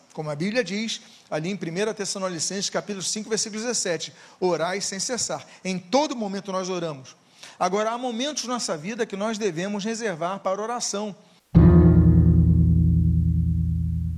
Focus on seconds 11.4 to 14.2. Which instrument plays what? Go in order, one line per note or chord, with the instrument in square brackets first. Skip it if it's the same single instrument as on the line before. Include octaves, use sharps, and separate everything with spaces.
[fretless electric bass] A#1 E2 D#3 F3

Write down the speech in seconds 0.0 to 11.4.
Como a Bíblia diz, ali em 1 Tessalonicenses, capítulo 5, versículo 17: orai sem cessar. Em todo momento nós oramos. Agora, há momentos na nossa vida que nós devemos reservar para oração.